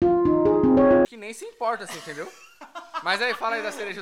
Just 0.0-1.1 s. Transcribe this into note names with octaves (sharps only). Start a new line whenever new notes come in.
F4
D#4
G#4
C4
C#5
F4